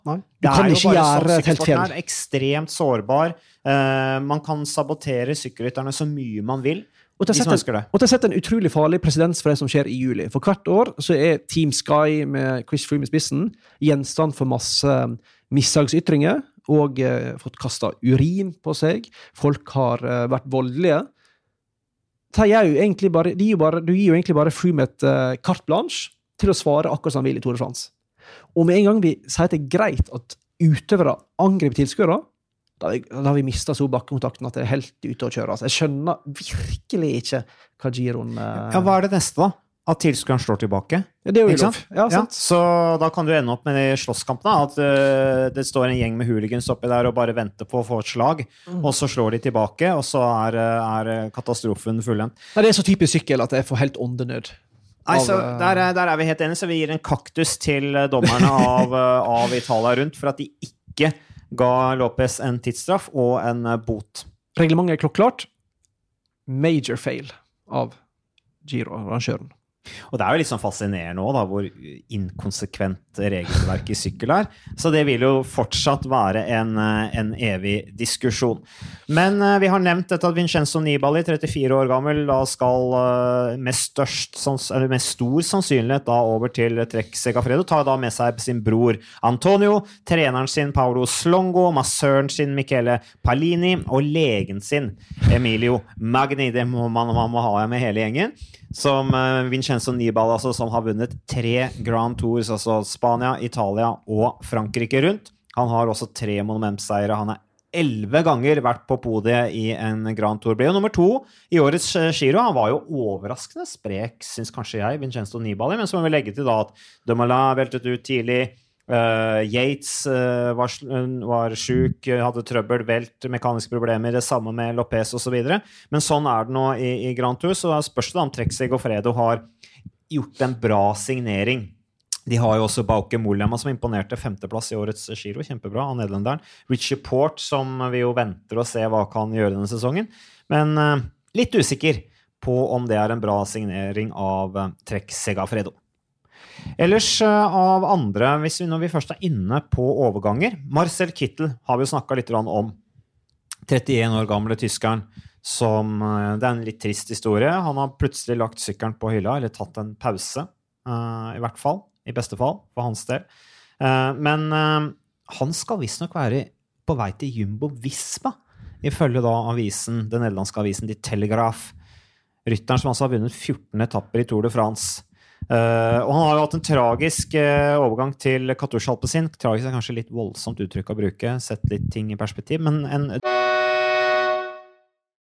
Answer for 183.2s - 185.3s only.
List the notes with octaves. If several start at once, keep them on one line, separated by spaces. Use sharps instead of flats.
F#4 D#5